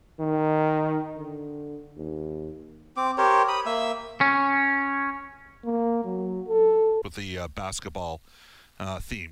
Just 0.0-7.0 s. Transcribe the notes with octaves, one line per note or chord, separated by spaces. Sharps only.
D#3
D3
D#2
C4 D6
G4 A#4 C5 C#5
B5 D#6
A#3 E5 E6
C#4
A#3
F#3
A4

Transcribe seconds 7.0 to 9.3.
with the uh, basketball uh, theme